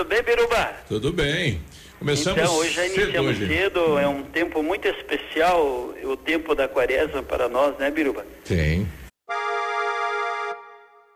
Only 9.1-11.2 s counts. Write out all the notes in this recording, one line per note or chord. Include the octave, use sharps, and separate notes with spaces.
G#4 A#4 F5 D6